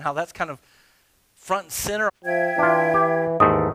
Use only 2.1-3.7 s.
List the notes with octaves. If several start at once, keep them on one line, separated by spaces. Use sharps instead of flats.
F3 E5 G5 G#6
E3 D4 F4
G4
D#2 G#2 E3 A3 D#6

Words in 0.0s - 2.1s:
how that's kind of front and center